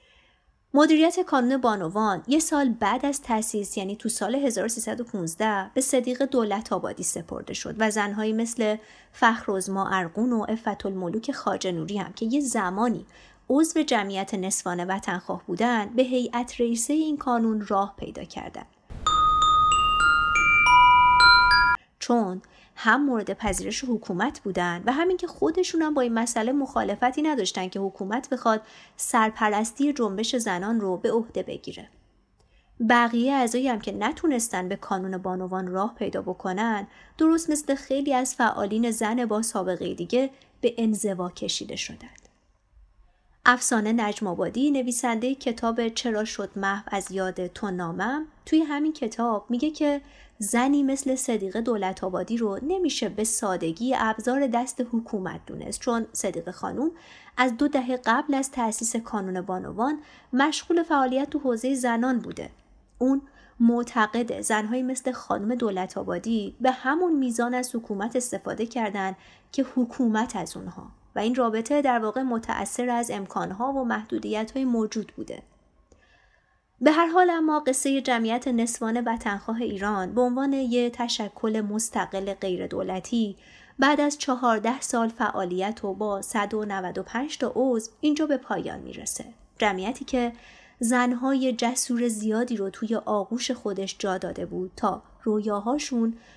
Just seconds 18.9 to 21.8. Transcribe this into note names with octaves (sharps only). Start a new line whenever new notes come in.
D#6
D#6
F7
F6
D7
B5
F6
G#6